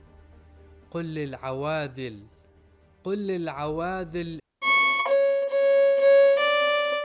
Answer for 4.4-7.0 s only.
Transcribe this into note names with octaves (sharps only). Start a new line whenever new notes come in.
C#6
C#5
C#5
C#5
D5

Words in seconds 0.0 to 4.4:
قل للعواذل قل للعواذل